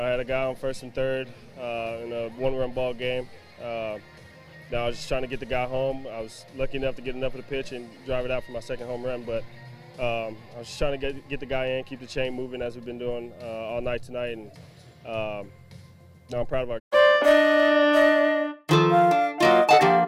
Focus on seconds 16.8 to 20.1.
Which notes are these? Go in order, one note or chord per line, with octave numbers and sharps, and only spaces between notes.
C5 D5
D4 D#5
D#5
D#3 F3 A4
F5
D4
F#3 A#3 F4 D#5
A4 D#5 F#5 A5
F3 A#3 D4 G4